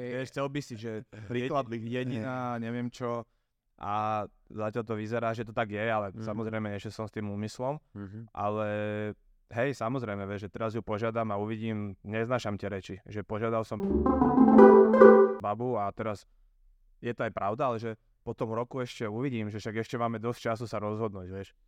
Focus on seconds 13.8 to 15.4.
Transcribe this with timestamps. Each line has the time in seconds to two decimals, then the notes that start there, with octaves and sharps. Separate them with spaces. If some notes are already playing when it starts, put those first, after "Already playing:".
Already playing: G3
13.90 D2
14.06 D2 C4
14.21 D3 B3
14.37 A3 C4
14.48 C4
14.53 A3
14.58 G4 B4
14.69 A3
14.85 A3
14.93 C5
15.00 A3 G4 B4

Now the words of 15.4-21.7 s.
babu a teraz je to aj pravda, ale že po tom roku ešte uvidím, že však ešte máme dosť času sa rozhodnúť, vieš.